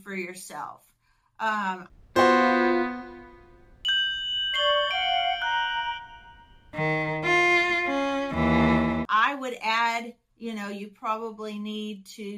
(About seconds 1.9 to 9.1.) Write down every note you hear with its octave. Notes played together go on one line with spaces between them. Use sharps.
B3 F4 F#4 C5
G6 F#7
D5 C#6 C7 F#7 G7
F5 F#5 D7
A#5 F#6
D#3
F4
C#4
D#2 E3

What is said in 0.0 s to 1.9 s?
for yourself. Um,